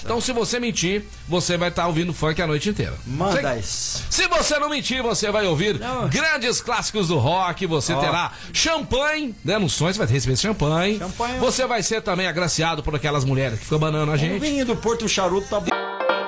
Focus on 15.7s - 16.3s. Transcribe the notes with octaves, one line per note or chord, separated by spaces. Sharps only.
G3 A#4
C5
G3 A#4